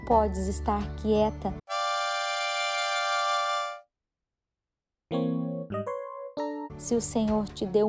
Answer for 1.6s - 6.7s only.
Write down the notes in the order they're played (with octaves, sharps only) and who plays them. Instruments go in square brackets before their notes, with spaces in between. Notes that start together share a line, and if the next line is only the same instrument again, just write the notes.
[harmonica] D5 F5 G5
[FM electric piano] E3 A#3 C4 C#5
G#2 G3 D#5
B4 C#5 C6
D4 A4 A#5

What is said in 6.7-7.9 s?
se o Senhor te deu